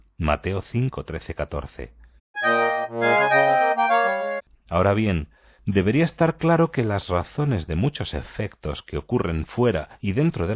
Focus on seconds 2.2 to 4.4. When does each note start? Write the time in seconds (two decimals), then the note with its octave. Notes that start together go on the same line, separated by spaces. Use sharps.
2.36 G#5
2.43 A#2 D#5 G5
2.58 A#3
2.73 A#2
2.87 A#2
3.01 G#3 F5 G#5
3.17 C#3 G#5
3.30 C#3 D#5 G5
3.46 C4
3.60 A#3
3.75 A#3 G5
3.89 A#3 C#5 F5
4.04 G3
4.19 G#3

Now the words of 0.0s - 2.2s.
Mateo 5, 13, 14.